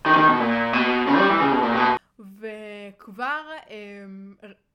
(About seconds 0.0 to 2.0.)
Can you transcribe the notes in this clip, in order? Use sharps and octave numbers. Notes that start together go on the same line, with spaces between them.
D#3
E3
D#3
B2
A#2
B2
C#3
G3
E3
C#3
B2
A#2
B2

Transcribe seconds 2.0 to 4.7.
וכבר... אמ,